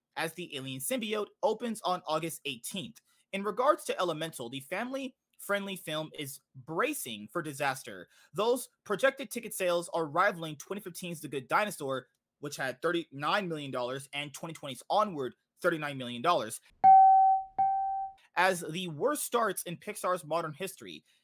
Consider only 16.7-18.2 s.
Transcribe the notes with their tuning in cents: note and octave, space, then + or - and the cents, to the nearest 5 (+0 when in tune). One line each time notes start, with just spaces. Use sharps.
G5 -35
G5 -15